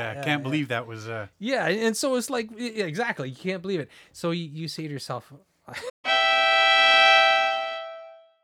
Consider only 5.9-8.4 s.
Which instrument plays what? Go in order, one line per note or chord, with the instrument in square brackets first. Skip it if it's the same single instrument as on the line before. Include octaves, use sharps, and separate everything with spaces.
[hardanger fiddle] E5 G5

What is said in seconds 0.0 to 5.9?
yeah, Can't yeah. believe that was. Uh, Yeah, and so it's like yeah, exactly. You can't believe it. So you, you say to yourself,